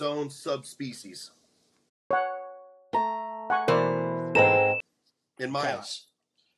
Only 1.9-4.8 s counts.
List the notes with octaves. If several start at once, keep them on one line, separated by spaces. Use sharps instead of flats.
C#5 F#5
A3 A#5
F#5 G#5 C#6
B2 E3 A#4 C5 D5
G#2 G#3 C4 A4 B4 A#5 E7